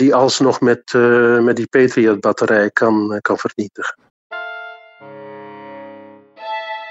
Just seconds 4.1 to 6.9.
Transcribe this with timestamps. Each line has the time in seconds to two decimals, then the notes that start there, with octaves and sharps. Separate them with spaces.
4.32 A4 E5 F5
5.01 G#2 C#3
6.39 E5 A5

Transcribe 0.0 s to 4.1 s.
die alsnog met, met die Patriot-batterij kan, kan vernietigen.